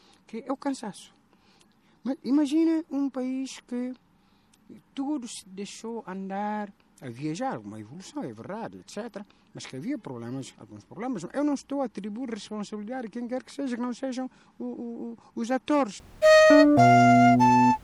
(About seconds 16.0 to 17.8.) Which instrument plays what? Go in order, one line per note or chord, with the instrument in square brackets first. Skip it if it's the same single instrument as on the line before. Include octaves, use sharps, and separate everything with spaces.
[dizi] D#5
[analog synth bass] D4
[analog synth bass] B2 [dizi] F5
[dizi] A5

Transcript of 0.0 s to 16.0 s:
que é o cansaço mas imagina um país que tudo se deixou andar havia já alguma evolução, é verdade, etc. Mas que havia problemas, alguns problemas. Eu não estou a atribuir responsabilidade a quem quer que seja, que não sejam o, o, os atores